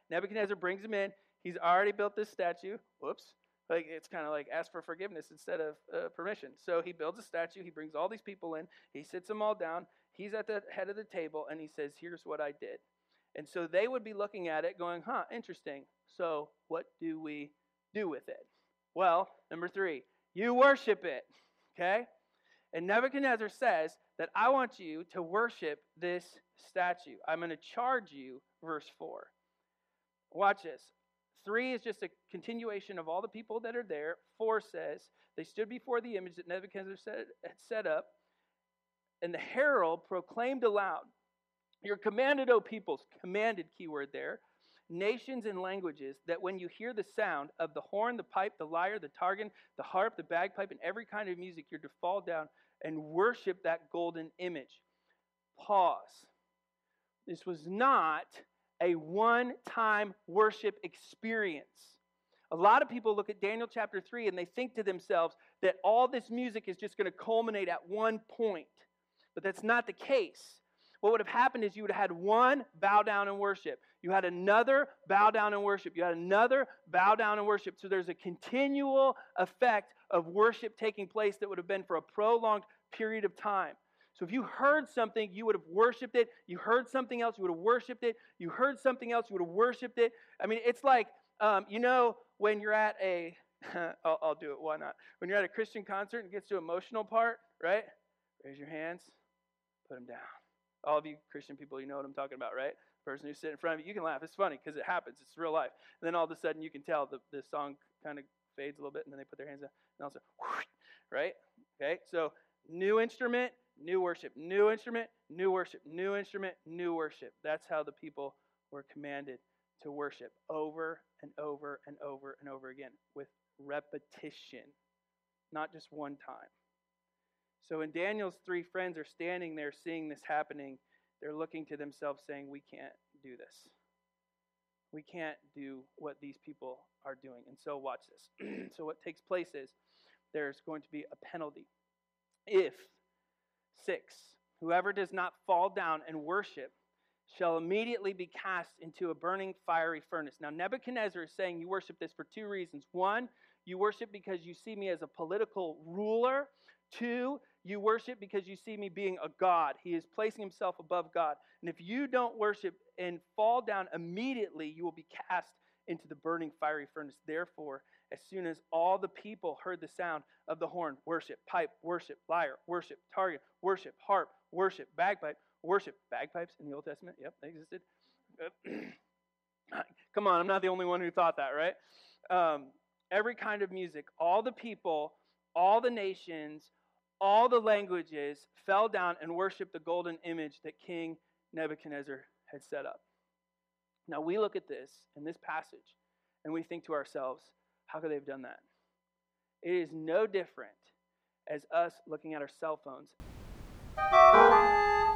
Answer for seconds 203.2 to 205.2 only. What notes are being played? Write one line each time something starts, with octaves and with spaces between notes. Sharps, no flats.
D#5 G5
F#4 E5 D6
G#3 A#3 B4 G5
G#4 A5